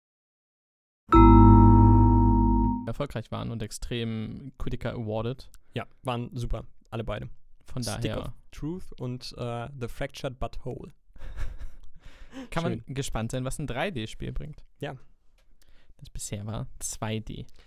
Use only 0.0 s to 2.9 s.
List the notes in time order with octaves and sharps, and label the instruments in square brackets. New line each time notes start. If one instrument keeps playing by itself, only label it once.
[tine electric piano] G#1 E4 E6 [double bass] G#2 [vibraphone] G#3 B3 A#5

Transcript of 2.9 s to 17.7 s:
erfolgreich waren und extrem Critiker awarded. Ja, waren super, alle beide. Von Stick daher. of Truth und äh, The Fractured But Whole. Kann Schön. man gespannt sein, was ein 3D-Spiel bringt. Ja. Das bisher war 2D.